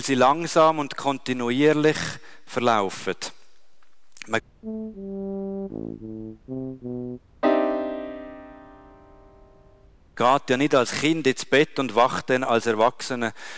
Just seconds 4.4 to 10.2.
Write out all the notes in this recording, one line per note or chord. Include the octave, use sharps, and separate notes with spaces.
A3
G3
A1
A2
C3
B2
C4 D4 D#4 G4 E5